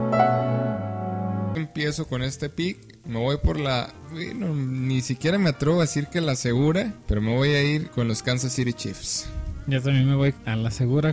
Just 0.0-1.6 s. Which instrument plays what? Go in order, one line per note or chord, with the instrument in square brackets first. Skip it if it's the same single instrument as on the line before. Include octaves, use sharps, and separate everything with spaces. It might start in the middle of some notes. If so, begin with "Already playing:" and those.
Already playing: [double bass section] B2 A3 C#4
[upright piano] E5
F#5
[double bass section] G#2 F#3 C#4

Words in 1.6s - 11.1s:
empiezo con este pick. Me voy por la... bueno, ni siquiera me atrevo a decir que la segura, pero me voy a ir con los Kansas City Chiefs. yo también me voy a la segura